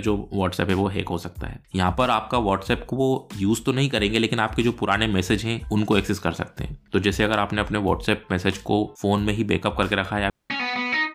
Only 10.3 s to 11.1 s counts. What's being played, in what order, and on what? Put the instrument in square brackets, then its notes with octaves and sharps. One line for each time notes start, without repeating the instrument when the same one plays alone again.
[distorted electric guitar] C#4
B3
B3
D#4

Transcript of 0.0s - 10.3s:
जो व्हाट्सएप है वो हैक हो सकता है। यहाँ पर आपका व्हाट्सएप को वो यूज़ तो नहीं करेंगे, लेकिन आपके जो पुराने मैसेज हैं, उनको एक्सेस कर सकते हैं। तो जैसे अगर आपने अपने व्हाट्सएप मैसेज को फ़ोन में ही बैकअप करके रखा है या